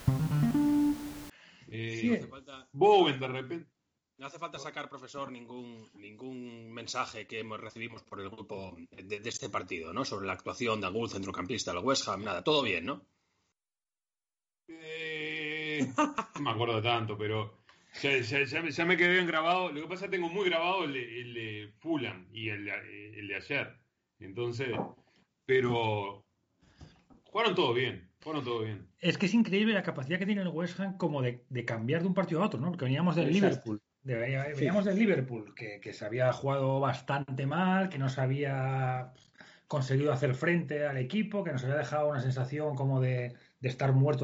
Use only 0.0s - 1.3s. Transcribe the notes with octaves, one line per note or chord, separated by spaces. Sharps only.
C3
D#3
D3
A#3
D4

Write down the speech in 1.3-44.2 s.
Eh, Bowen de repente. No hace falta sacar, profesor, ningún, ningún mensaje que recibimos por el grupo de, este partido, ¿no? Sobre la actuación de algún centrocampista, el West Ham, nada, todo bien, ¿no? Eh, no me acuerdo tanto, pero ya, me quedé bien grabado. Lo que pasa es que tengo muy grabado el, de Fulham y el, de ayer. Entonces, pero jugaron todo bien. Fueron todo bien. Es que es increíble la capacidad que tiene el West Ham como de, cambiar de un partido a otro, ¿no? Porque veníamos del Liverpool Veníamos del Liverpool, que, se había jugado bastante mal, que no se había conseguido hacer frente al equipo, que nos había dejado una sensación como de, estar muerto